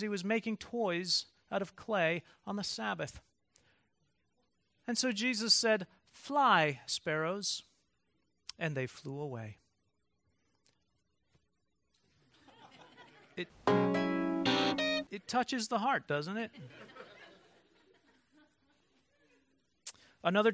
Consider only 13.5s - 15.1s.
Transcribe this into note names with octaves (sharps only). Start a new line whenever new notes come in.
B2 F#3 G#3 C4 C#4 A#4
E4 G#5
G3 C4 D4 D#4 B4
A#4 D#5